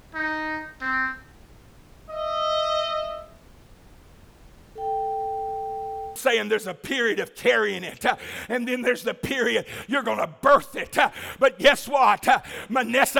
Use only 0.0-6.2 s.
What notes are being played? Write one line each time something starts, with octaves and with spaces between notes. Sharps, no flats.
D#4
C4
D#5 E5
A4 G5